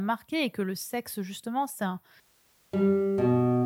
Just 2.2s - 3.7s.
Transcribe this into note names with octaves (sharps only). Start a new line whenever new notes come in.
G3
B2